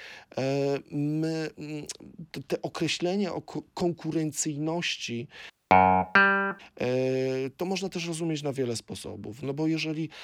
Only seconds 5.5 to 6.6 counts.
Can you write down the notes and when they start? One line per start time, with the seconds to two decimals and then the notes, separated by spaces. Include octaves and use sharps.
5.71 F#2
6.15 G3